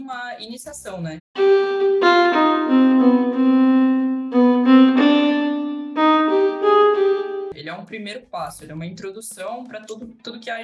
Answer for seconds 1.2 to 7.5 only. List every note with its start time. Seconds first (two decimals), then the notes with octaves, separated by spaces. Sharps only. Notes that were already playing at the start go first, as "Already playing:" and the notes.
1.36 G4
2.02 F4
2.34 D#4
2.68 C4
3.01 B3
3.33 C4
4.32 B3
4.66 C4
4.98 D4
5.96 D#4
6.30 G4
6.63 G#4
6.95 G4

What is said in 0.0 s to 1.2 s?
uma iniciação, né?